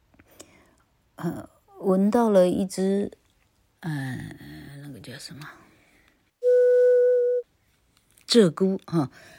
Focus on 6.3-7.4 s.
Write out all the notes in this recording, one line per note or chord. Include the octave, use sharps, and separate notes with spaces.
B4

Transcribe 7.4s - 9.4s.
鹧鸪哈，